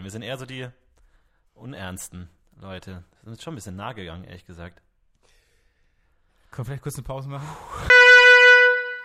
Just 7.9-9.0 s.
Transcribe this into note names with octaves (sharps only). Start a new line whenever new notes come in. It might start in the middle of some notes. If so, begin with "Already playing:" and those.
Already playing: B4